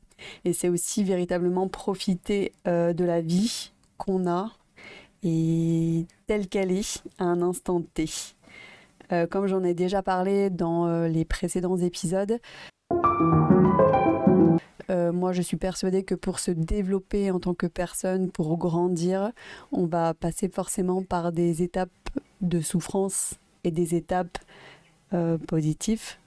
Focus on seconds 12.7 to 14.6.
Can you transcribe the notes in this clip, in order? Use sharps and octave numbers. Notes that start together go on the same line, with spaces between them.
F4
D6
E3
D#2
F#3
B5
C5
G5
E4
F#3
E3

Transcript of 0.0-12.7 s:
Et c'est aussi véritablement profiter euh, de la vie qu'on a et telle qu'elle est à un instant T. Euh, comme j'en ai déjà parlé dans euh, les précédents épisodes,